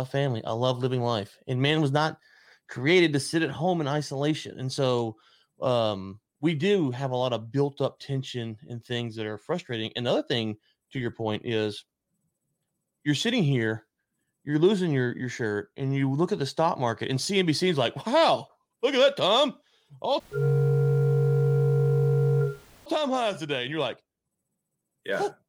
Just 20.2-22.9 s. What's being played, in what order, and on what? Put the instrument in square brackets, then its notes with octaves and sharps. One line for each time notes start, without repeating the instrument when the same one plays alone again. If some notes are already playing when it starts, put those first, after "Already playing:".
[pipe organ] C#3 A#4